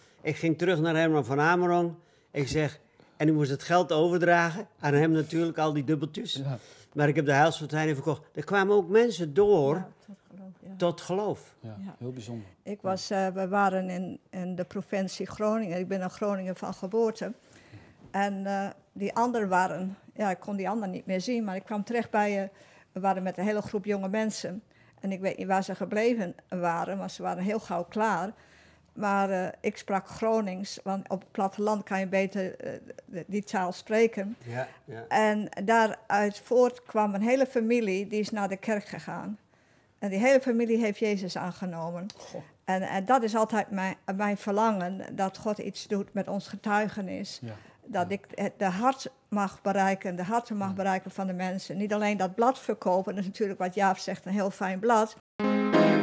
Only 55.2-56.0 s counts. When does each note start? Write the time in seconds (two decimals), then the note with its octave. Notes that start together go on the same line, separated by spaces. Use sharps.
55.39 G#3 C4
55.73 E3 G3 G#3 C4 D#4 F4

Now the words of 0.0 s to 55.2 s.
Ik ging terug naar Herman van Amerong. Ik zeg, en ik moest het geld overdragen. Aan hem natuurlijk, al die dubbeltjes. Ja. Maar ik heb de Heilsfonteinen verkocht. Er kwamen ook mensen door Ja, tot geloof, ja. tot geloof. Ja, Ja. heel bijzonder. Ik was, eh, we waren in, in de provincie Groningen. Ik ben een Groningen van geboorte. En eh, die anderen waren, ja, ik kon die anderen niet meer zien, maar ik kwam terecht bij, eh, we waren met een hele groep jonge mensen. En ik weet niet waar ze gebleven waren, maar ze waren heel gauw klaar. Maar eh, ik sprak Gronings, want op het platteland kan je beter eh, die taal spreken. Ja, ja. En daaruit voort kwam een hele familie, die is naar de kerk gegaan. En die hele familie heeft Jezus aangenomen. Goh. En, en dat is altijd mijn, mijn verlangen, dat God iets doet met ons getuigenis. Ja. Dat ik de hart mag bereiken, de harten mag bereiken van de mensen. Niet alleen dat blad verkopen, dat is natuurlijk wat Jaap zegt, een heel fijn blad.